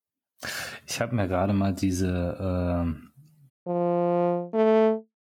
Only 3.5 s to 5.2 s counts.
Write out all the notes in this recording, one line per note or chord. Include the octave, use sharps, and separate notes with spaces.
F3
A3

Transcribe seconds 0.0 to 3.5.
Ich habe mir gerade mal diese äh,